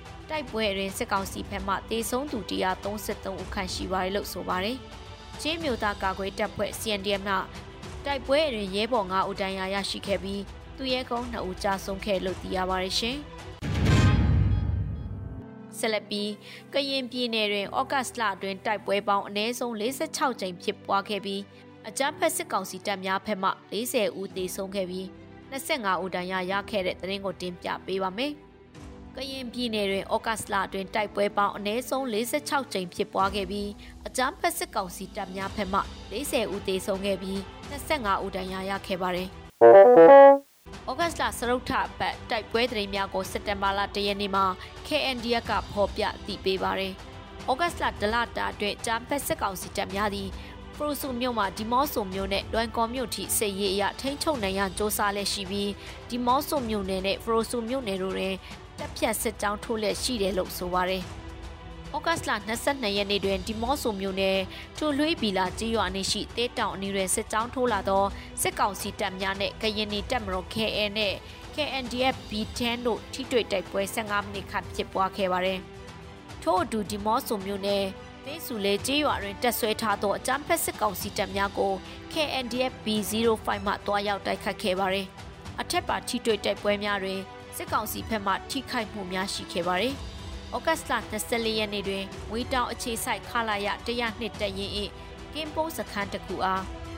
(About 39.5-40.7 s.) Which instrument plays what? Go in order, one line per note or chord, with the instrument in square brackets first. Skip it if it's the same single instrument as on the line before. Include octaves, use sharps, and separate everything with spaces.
[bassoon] A#2
G3
B3
E3
C#4